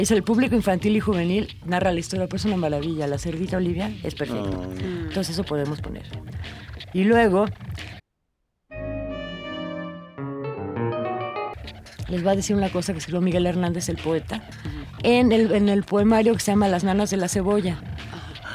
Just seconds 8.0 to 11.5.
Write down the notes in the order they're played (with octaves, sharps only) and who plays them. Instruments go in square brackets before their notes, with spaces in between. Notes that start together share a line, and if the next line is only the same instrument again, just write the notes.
[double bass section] G#1 F#3 [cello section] C#4 [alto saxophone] D#5
[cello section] F2 [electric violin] D5
[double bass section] C4 [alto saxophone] D#4
[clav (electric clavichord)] C#3
A4
G2
A#2
D#5
F#4
D5
G#4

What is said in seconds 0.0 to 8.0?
Es el público infantil y juvenil, narra la historia, pero es una maravilla. La cerdita Olivia es perfecta. Entonces eso podemos poner. Y luego